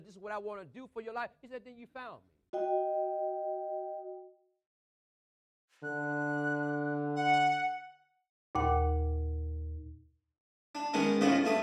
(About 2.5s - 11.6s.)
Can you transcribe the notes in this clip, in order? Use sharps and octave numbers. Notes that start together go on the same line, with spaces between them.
F#4 D#5 G5
D3 F#6
F#5
D#2 A#2 F#5
D4
D#3 G#3 B3 C#4
C#2 A2 C#3 F3 B3 D#5
G2 A3 D#6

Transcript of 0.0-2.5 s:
This is what I want to do for your life. He said, Then you found me.